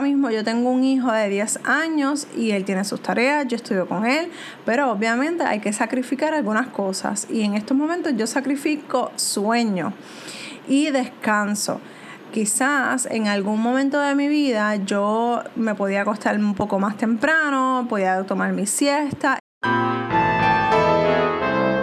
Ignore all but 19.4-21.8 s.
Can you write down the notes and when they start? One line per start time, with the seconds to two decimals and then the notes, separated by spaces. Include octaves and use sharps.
19.63 A#2 C4 G4 B5 G6
20.10 B1 A2 E3 A5
20.39 G#1 G5
20.72 E2 A4 D#5 E5 B5
21.04 C4 F#4 G#4
21.40 C2 A3 C#4 C5